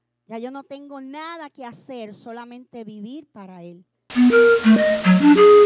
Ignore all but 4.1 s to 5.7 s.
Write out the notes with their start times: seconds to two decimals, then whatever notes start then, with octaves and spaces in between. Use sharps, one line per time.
4.15 B3
4.31 A#4
4.64 A3
4.78 D#5
5.05 F#3
5.21 D4
5.37 G#4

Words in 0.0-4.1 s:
Ya yo no tengo nada que hacer, solamente vivir para Él,